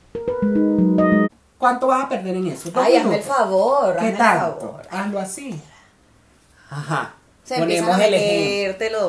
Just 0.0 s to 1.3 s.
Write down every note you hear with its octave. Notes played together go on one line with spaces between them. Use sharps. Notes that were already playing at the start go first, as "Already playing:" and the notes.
A#4
B4
G#3
D#4
F#3
D#5
G#3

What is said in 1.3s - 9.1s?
¿Cuánto vas a perder en eso? ¿Dos Ay, hazme el minutos? favor, hazme ¿Qué el tanto? favor. Hazlo así. Ajá. Se empiezan a metértelo.